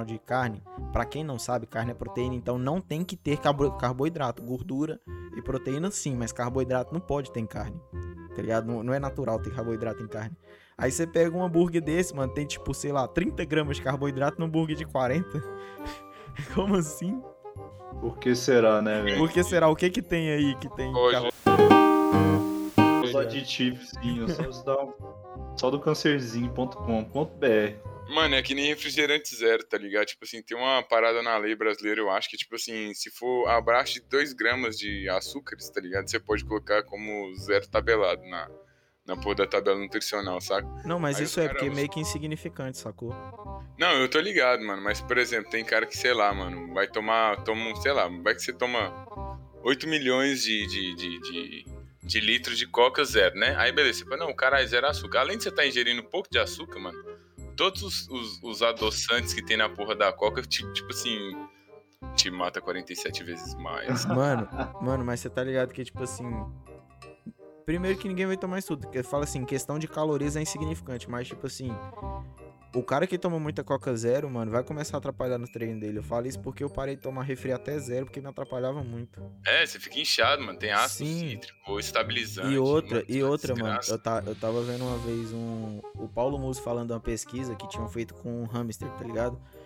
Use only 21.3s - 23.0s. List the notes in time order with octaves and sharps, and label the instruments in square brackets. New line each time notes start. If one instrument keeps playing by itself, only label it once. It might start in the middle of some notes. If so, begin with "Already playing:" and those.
[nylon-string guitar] G2 D#3 G4
G#4
D#4 G4
G2 D#3
D#3 D#4 G4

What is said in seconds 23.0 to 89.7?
Os aditivozinhos, só, só do cancerzinho.com.br. Mano, é que nem refrigerante zero, tá ligado? Tipo assim, tem uma parada na lei brasileira, eu acho que, tipo assim, se for abaixo de 2 gramas de açúcares, tá ligado? Você pode colocar como zero tabelado na, na porra da tabela nutricional, saca? Não, mas Aí isso é porque é meio que insignificante, sacou? Não, eu tô ligado, mano. Mas, por exemplo, tem cara que, sei lá, mano, vai tomar. Toma, sei lá, vai que você toma 8 milhões de, de, de, de, de litros de coca zero, né? Aí beleza, você fala, não, caralho, zero açúcar. Além de você estar tá ingerindo um pouco de açúcar, mano, todos os, os, os adoçantes que tem na porra da coca, tipo, tipo assim te mata 47 vezes mais. Mano, mano, mas você tá ligado que, tipo assim, Primeiro que ninguém vai tomar isso tudo. Porque fala assim, questão de calorias é insignificante, mas tipo assim, o cara que toma muita Coca Zero, mano, vai começar a atrapalhar no treino dele. Eu falo isso porque eu parei de tomar refri até zero, porque me atrapalhava muito. É, você fica inchado, mano. Tem ácido Sim. cítrico, estabilizante. E outra, mano, e outra, mano. Eu, tá, eu tava vendo uma vez um. O Paulo Musso falando de uma pesquisa que tinham feito com um hamster, tá ligado?